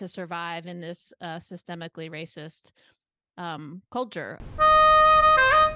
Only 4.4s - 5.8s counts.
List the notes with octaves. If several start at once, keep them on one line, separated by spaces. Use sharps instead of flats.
D#5
D#5
C5
D#5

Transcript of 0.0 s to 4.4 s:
to survive in this uh, systemically racist um, culture